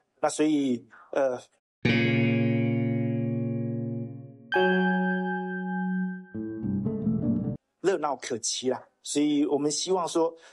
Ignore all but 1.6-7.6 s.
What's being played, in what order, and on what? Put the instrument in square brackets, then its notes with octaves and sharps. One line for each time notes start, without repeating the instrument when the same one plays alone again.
[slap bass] A#2 C#3
[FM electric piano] F#3 G#5 G6
[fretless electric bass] A2
C2 G2
C#3 G#3 A3
E1 A1 A3
F#2 A#2 A#3 D4
C2 D3